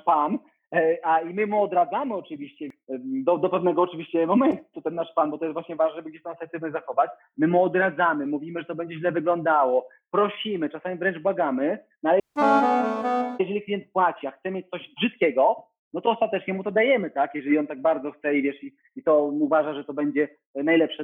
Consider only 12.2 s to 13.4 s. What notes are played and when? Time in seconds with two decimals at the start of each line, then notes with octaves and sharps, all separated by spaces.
12.37 D4
12.41 A3 C#4
12.62 B3
12.82 A3
13.03 B3